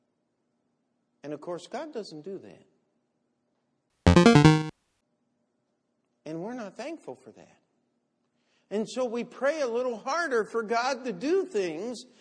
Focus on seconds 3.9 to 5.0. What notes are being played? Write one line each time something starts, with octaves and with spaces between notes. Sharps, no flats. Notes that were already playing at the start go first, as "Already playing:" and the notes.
F2
F3
A#3
D3
D#3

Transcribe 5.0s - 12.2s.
And we're not thankful for that. And so we pray a little harder for God to do things